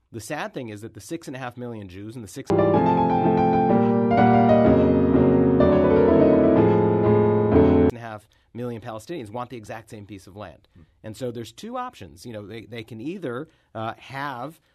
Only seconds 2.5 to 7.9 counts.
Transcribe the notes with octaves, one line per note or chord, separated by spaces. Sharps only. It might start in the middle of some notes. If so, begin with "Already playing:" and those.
Already playing: G#2 E3 G3 F4 G4 G#4
D5
C3 F3 A3 G#5
A5
G#5
G5
C3 F3 A3
G5
G5
A#2 G3 A#3
F5
A#2 G3 A#3 F#5
F5
D#5
F2 C#3 F#3 A#3
F2 C#3 F#3 A#3
F2 D3 F#3 A3 D5
C#5
B4
A4
A#4
F2 D3 F#3 A3 E4
D#4
E4
E4
A2 F3 G#3 G#4
A2 F3 G#3
F2 D3 F#3 A3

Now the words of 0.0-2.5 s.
the sad thing is that the six and a half million Jews and the six